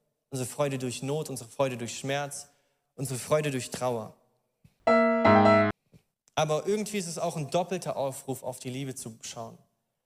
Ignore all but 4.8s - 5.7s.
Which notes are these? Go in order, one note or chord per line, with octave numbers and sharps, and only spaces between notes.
A#3 E5
G#2 E5
G5
E5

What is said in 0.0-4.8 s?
Unsere Freude durch Not, unsere Freude durch Schmerz, unsere Freude durch Trauer.